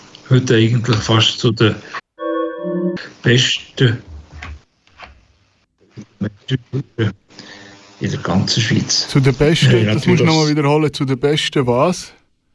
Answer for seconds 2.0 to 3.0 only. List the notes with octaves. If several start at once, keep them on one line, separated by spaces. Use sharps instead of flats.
E4 B4 C5 D5 C#6
F3 F#3 D#4 F4 D5